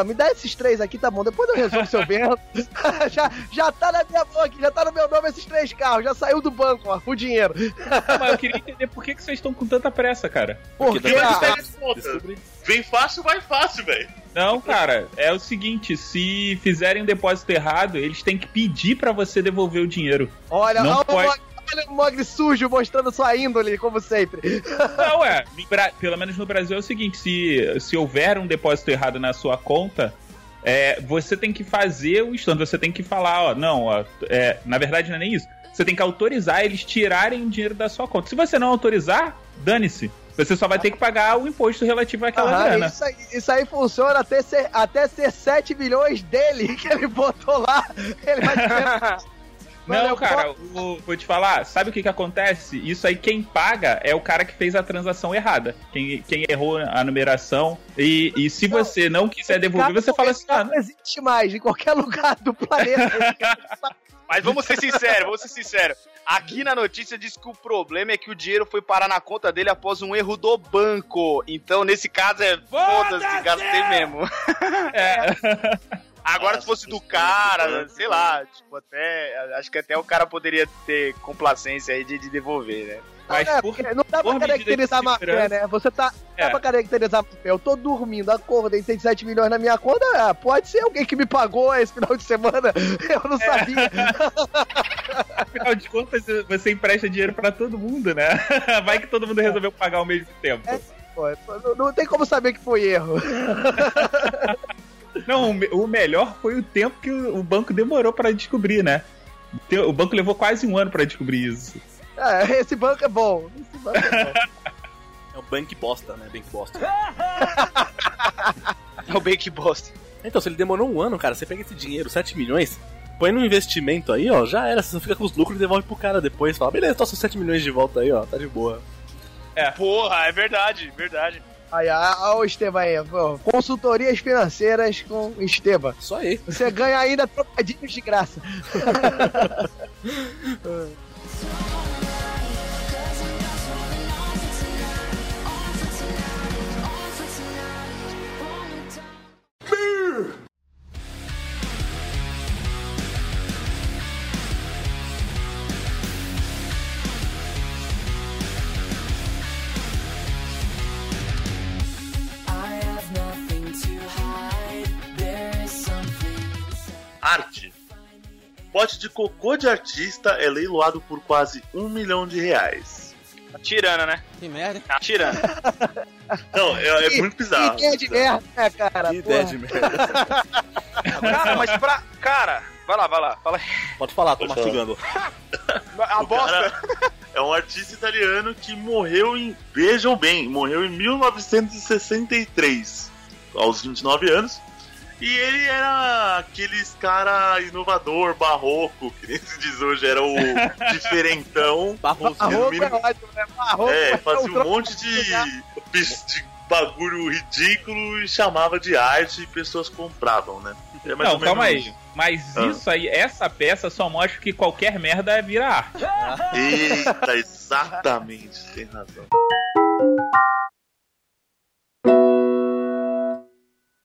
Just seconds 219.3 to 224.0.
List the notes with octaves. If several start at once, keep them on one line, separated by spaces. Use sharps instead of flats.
A#4 A#5
F#5 G#6 A#6 F#7
E4 G#4 G5 B5 E6 B6
D4 C5
G#5 F#6
G5 C6 D6 F6 F#6 A#6
B3 F#4 E5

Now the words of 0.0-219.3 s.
Me dá esses três aqui, tá bom. Depois eu resolvo seu vendo. já, já tá na minha mão aqui, já tá no meu nome esses três carros, já saiu do banco, ó, o dinheiro. Mas eu queria entender por que, que vocês estão com tanta pressa, cara. Porque daí a- conta. Descobri. Vem fácil, vai fácil, velho. Não, cara, é o seguinte, se fizerem um depósito errado, eles têm que pedir pra você devolver o dinheiro. Olha, Não olha, o pode. Olha o Mogli sujo mostrando sua índole, como sempre. Não, é. Pelo menos no Brasil é o seguinte: se, se houver um depósito errado na sua conta, é, você tem que fazer o estorno. Você tem que falar, ó, não, ó, é, na verdade não é nem isso. Você tem que autorizar eles tirarem o dinheiro da sua conta. Se você não autorizar, dane-se. Você só vai ter que pagar o imposto relativo àquela Aham, grana. isso, aí, isso aí funciona até ser, até ser 7 milhões dele que ele botou lá. Ele vai Mano, Não, cara, o- vou te falar, sabe o que que acontece? Isso aí quem paga é o cara que fez a transação errada. Quem, quem errou a numeração. E, e se você não quiser devolver, você fala assim, ah, não existe mais em qualquer lugar do planeta. Mas vamos ser sinceros, vamos ser sinceros. Aqui na notícia diz que o problema é que o dinheiro foi parar na conta dele após um erro do banco. Então, nesse caso, é foda-se, gastei mesmo. é. Agora, se fosse do cara, sei lá, tipo, até. Acho que até o cara poderia ter complacência aí de, de devolver, né? Mas É, por, porque não dá pra por medida caracterizar má fé, né? Você tá. É. Dá pra caracterizar má fé. Eu tô dormindo, acordei, tem 7 milhões na minha conta. ah, pode ser alguém que me pagou esse final de semana. Eu É. não sabia. afinal de contas, você empresta dinheiro pra todo mundo, né? Vai que todo mundo resolveu pagar ao mesmo tempo. É. Pô, não, não tem como saber que foi erro. Não, o me- o melhor foi o tempo que o o banco demorou pra descobrir, né? O banco levou quase um ano pra descobrir isso. É, esse banco é bom. Esse banco é bom. É o Bank Bosta, né? Bank Bosta. É o Bake Bosta. Então, se ele demorou um ano, cara, você pega esse dinheiro, 7 milhões, põe no investimento aí, ó, já era. Você fica com os lucros e devolve pro cara depois. Fala, beleza, tô seus 7 milhões de volta aí, ó, tá de boa. Porra, é verdade, verdade. Aí, ó, o Esteban aí. pô, Consultorias financeiras com Esteban. Só aí. Você ganha ainda trocadilhos de graça. Pote de cocô de artista é leiloado por quase um milhão de reais. Tirando, né? Que merda. Tirando. Não, é, é muito bizarro. Que ideia de merda, né, cara? Que ideia de merda. Cara, mas pra. Cara, vai lá, vai lá. Fala aí. Pode falar, tô Pode mastigando. A O bosta. é um artista italiano que morreu em. Vejam bem, morreu em 1963, aos 29 anos. E ele era aqueles cara inovador, barroco, que nem se diz hoje, era o diferentão. Barroso. Barroco é ótimo, né? Barroco É, é fazia um um monte de, de bagulho ridículo e chamava de arte e pessoas compravam, né? É mais Não, menos calma aí. Mas Ah. isso aí, essa peça só mostra que qualquer merda vira arte. Eita, exatamente, tem razão.